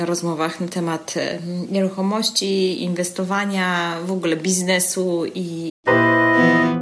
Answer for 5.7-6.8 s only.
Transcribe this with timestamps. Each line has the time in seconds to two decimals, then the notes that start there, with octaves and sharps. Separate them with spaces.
5.87 A#2 E4 G4 B4 C5 D#5
6.35 E3 F3 B3